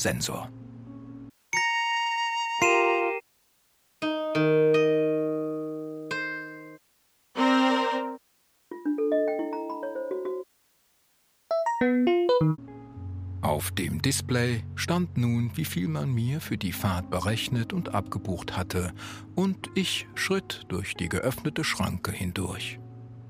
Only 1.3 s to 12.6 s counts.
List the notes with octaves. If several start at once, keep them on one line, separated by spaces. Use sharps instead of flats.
A#5 A#6 C#7
F4 G4 A#4 C7 D#7 E7
D#4
D#3
D#5
C5
C4 A#4 C5 D5
F4
D4
A4
D#5
G5
E4
A#5
B5
C#5
C5
F#4
F#4
E5
A#5
B3
F4
B4
D#3